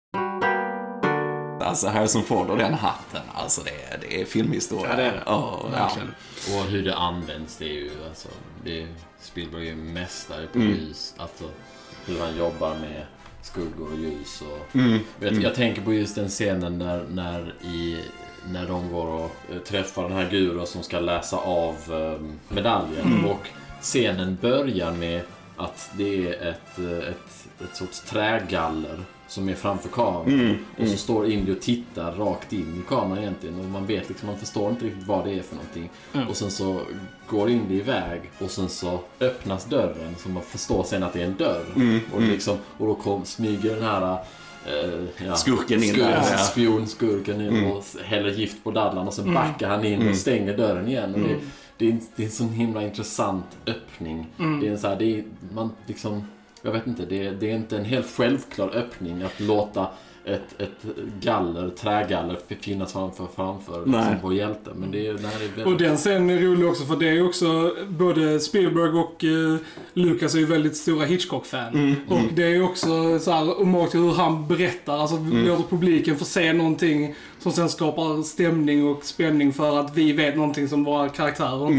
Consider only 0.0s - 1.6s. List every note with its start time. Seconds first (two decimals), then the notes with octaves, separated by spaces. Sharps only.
0.14 G3 F#4
0.41 G3 A#3 B3 G4
1.03 D3 D4 F#4 A#4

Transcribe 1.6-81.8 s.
Alltså Harrison Ford och den hatten. Alltså det är, det är filmhistoria. Ja, det är det. Ja, Verkligen. Och hur det används, det är ju alltså... Det är, Spielberg är ju mästare på Mm. ljus. Alltså hur han jobbar med skuggor och ljus och... Mm. Vet, Jag tänker på just den scenen när, när, i, när de går och eh, träffar den här gurun som ska läsa av eh, medaljen. Mm. Och scenen börjar med att det är ett, eh, ett, ett sorts trägaller som är framför kameran. Mm. Och så står Indy och tittar rakt in i kameran egentligen. Och man vet liksom, man förstår inte riktigt vad det är för någonting. Mm. Och sen så går Indy iväg och sen så öppnas dörren så man förstår sen att det är en dörr. Mm. Och, liksom, och då kom, smyger den här eh, ja, Skurken in skur, där, ja. Spion, skurken in Mm. och häller gift på dadlan och sen backar han in och stänger dörren igen. Och det, det, är, en- det är en sån himla intressant öppning. Det är en så här, det är, man liksom, jag vet inte, det är, det är inte en helt självklar öppning att låta ett, ett galler, trägaller finnas framför, framför Nej. liksom på hjälten. Men det är, nej, det är väldigt... Och den scenen är rolig också för det är också både Spielberg och eh, Lucas är ju väldigt stora Hitchcock-fan. Mm. Och det är ju också så här hommage till hur han berättar, alltså Mm. låter publiken få se någonting som sen skapar stämning och spänning för att vi vet någonting som våra karaktärer Mm.